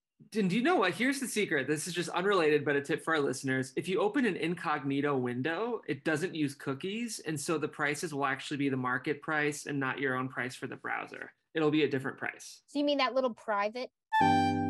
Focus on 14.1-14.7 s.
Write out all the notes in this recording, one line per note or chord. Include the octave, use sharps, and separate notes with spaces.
A5
G2 E3 B3 D4 G4 G5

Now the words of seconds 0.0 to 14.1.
And do you know what? Here's the secret. This is just unrelated, but a tip for our listeners. If you open an incognito window, it doesn't use cookies. And so the prices will actually be the market price and not your own price for the browser. It'll be a different price. So you mean that little private